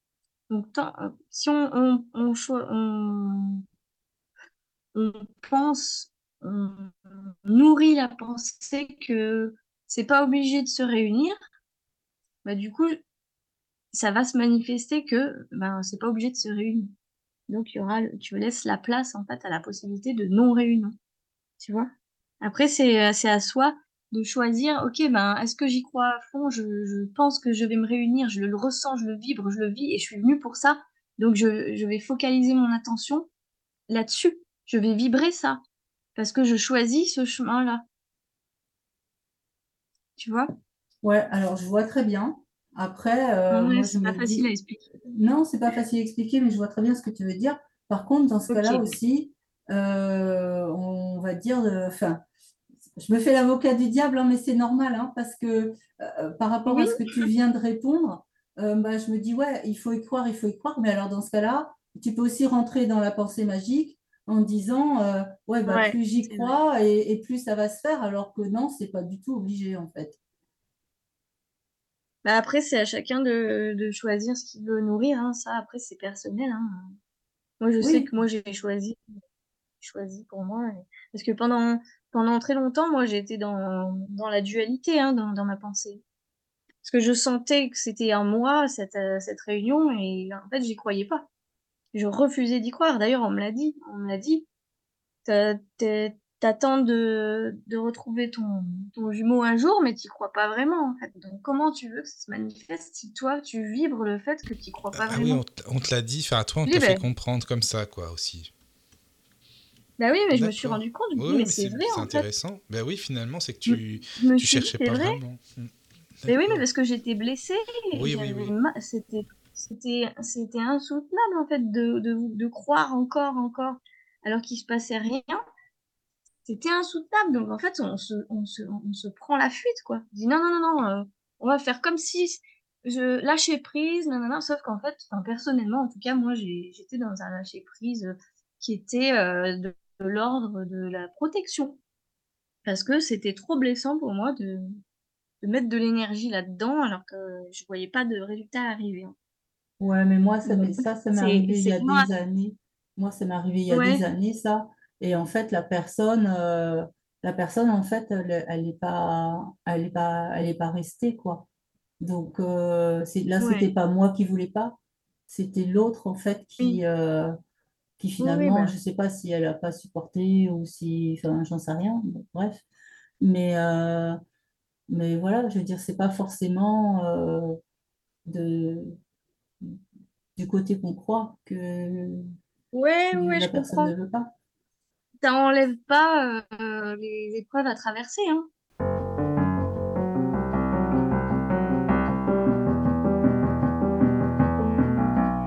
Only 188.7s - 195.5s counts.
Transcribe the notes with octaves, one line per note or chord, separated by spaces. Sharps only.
F#1
F#1
D3
F#2
F#1
F#1
F#3
C3
C2
C2
F#3
C3
C2
C2
F#3
C3
C2
C2
G3
B2
E2
E2
G3
B2
E2
E2
G3
B2
E2
E2
A3
B2
B1
B1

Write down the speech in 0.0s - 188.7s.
Donc, tant, si on, on, on, on, on pense on nourrit la pensée que c'est pas obligé de se réunir, bah du coup, ça va se manifester que ben c'est pas obligé de se réunir. Donc il y aura, tu laisses la place en fait à la possibilité de non réunion. Tu vois? Après c'est c'est à soi de choisir. Ok ben est-ce que j'y crois à fond? Je, je pense que je vais me réunir. Je le ressens, je le vibre, je le vis et je suis venue pour ça. Donc je je vais focaliser mon attention là-dessus. Je vais vibrer ça parce que je choisis ce chemin-là. Tu vois? Ouais, alors je vois très bien. Après, euh, Ouais, c'est pas facile à expliquer. non, c'est pas facile à expliquer, mais je vois très bien ce que tu veux dire. Par contre, dans ce cas-là aussi, euh, on va dire, de- enfin, je me fais l'avocat du diable, hein, mais c'est normal, hein, parce que euh, par rapport à ce que tu viens de répondre, euh, bah, je me dis, ouais, il faut y croire, il faut y croire, mais alors dans ce cas-là, tu peux aussi rentrer dans la pensée magique en disant, euh, ouais, bah, ouais, plus j'y crois et, et plus ça va se faire, alors que non, c'est pas du tout obligé, en fait. Bah après, c'est à chacun de, de choisir ce qu'il veut nourrir, hein. Ça, après, c'est personnel, hein. Moi, je sais que moi, j'ai choisi, choisi pour moi. et- Parce que pendant, pendant très longtemps, moi, j'étais dans, dans la dualité, hein, dans, dans ma pensée. Parce que je sentais que c'était un moi, cette, euh, cette réunion, et en fait, j'y croyais pas. Je refusais d'y croire. D'ailleurs, on me l'a dit. On me l'a dit. T'attends de, de retrouver ton, ton jumeau un jour, mais t'y crois pas vraiment, en fait. Donc, comment tu veux que ça se manifeste si toi, tu vibres le fait que t'y crois pas Ah oui, vraiment? on, t- on te l'a dit, enfin, toi, on Oui, t'a fait ben, comprendre comme ça, quoi, aussi. bah oui, mais je me suis rendu compte, Oui, mais mais c'est vrai, c'est en fait. intéressant. Ben oui, finalement, c'est que tu, me tu cherchais pas vrai. vraiment. Hmm. Mais oui, mais parce que j'étais blessée, Oui, oui, oui. ma- c'était, c'était, c'était insoutenable, en fait, de, de, croire encore, encore, alors qu'il se passait rien. C'était insoutenable. Donc, en fait, on se, on se, on se prend la fuite, quoi. On dit, non, non, non, non, euh, on va faire comme si je lâchais prise, non, non, non. Sauf qu'en fait, personnellement, en tout cas, moi, j'étais dans un lâcher prise qui était euh, de, de l'ordre de la protection. Parce que c'était trop blessant pour moi de, de mettre de l'énergie là-dedans alors que je voyais pas de résultat arriver. Ouais, mais moi, ça Donc, ça, ça m'est arrivé il y a vraiment, des années. Moi, ça m'est arrivé il y a ouais, des années, ça. Et en fait, la personne, euh, la personne, en fait, elle, elle est pas, elle est pas, elle est pas restée, quoi. Donc, euh, là, c'était ouais, pas moi qui voulais pas. C'était l'autre, en fait, qui, euh, qui oui, oui, finalement, bah, je sais pas si elle a pas supporté ou si, enfin, j'en sais rien. Bon, bref. Mais, euh, mais voilà, je veux dire, c'est pas forcément, euh, de, du côté qu'on croit que ouais, ouais, la je personne ne comprends. veut pas. Ça enlève pas euh, les épreuves à traverser, hein.